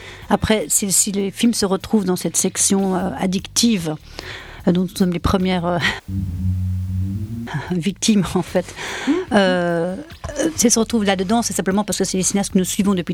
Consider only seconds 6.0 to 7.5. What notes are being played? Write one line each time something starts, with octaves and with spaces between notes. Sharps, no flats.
G2
E2
F2
F#2
F#2
G2
A2
A#2